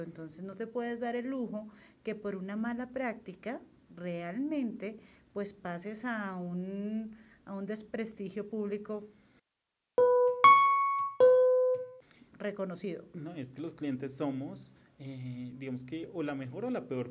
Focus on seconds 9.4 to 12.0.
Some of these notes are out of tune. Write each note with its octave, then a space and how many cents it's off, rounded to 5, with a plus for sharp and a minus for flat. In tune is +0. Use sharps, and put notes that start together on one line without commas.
B4 +0
C#6 +0
B4 +45